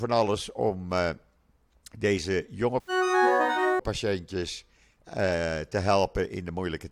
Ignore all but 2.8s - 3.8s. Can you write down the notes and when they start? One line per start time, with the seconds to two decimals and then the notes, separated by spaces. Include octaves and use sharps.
2.89 F#4 F#6
3.02 F#4 D#6
3.14 G#5
3.23 B3 C#5
3.39 D#4 D#5
3.48 F#5
3.56 F#4 D#5